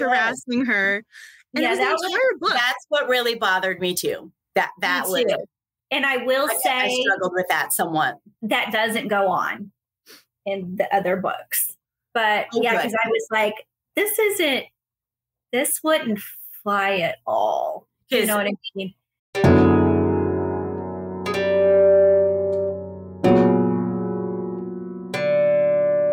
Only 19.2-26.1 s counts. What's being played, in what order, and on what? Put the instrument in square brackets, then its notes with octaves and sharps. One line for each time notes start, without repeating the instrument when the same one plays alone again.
[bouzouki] G3
[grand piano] F#2 D3 F#3 B3 E4 [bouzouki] G#3
[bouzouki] G#3
G3
[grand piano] A#2 F#3 B3 [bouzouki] C#3
[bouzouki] D3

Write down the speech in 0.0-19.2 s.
harassing her and Yeah, that was- book That's what really bothered me too. That that Me was too. And I will I, I struggled with that somewhat. that doesn't go on in the other books. But Oh, yeah, because I was like, this isn't, this wouldn't fly at all. You know what I mean?